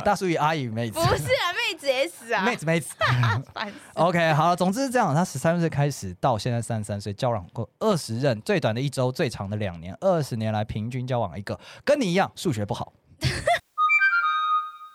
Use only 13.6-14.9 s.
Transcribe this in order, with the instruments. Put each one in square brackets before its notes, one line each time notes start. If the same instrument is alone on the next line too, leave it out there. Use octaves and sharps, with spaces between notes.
[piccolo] D#6
D7
G6
F6
D#6